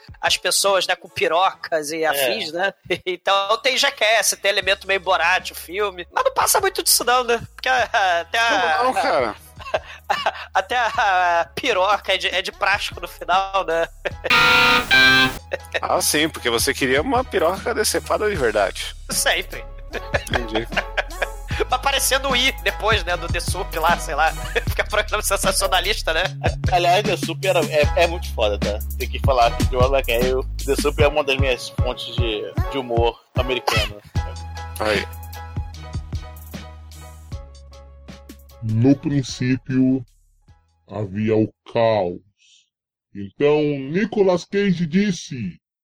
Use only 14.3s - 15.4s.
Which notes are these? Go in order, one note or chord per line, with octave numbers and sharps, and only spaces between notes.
B3 A#4
C3 G5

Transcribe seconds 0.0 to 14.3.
as pessoas, né? Com pirocas e afins, né? Então tem Jackass, tem elemento meio Borat, o filme. Mas não passa muito disso não, né? Porque a- até a... Não, cara. Até a piroca é de, é de plástico no final, né?